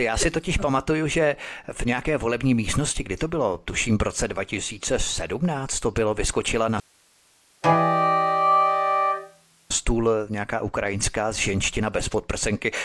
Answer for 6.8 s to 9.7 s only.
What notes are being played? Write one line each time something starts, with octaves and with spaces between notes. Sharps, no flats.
E3 G4 G#4 D5 D#5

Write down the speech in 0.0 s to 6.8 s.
Já si totiž pamatuju, že v nějaké volební místnosti, kdy to bylo, tuším v roce 2017, to bylo, vyskočila na